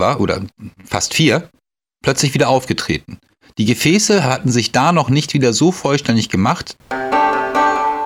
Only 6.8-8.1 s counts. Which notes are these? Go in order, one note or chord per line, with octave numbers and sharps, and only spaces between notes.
C3
A3 D4 G4
C3
A3 D4 G4
D3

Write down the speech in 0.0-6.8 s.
war, oder fast vier, plötzlich wieder aufgetreten. Die Gefäße hatten sich da noch nicht wieder so vollständig gemacht.